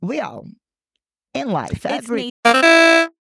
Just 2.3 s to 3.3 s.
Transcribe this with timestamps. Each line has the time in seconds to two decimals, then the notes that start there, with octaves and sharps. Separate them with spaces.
2.45 A#3
2.54 C4
2.63 E4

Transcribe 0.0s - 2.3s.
We all in life. It's everything.